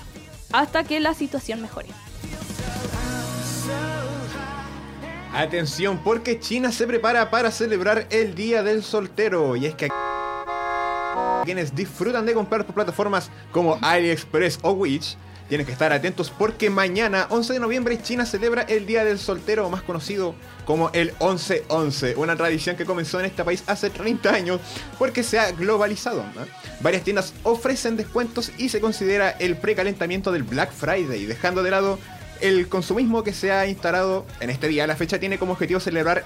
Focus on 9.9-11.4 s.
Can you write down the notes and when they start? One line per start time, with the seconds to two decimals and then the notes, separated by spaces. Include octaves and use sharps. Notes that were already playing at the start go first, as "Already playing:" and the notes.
Already playing: F4 G#4 C#5
10.45 F4 G#4 C#5 F5
11.14 F#3 B3 D#4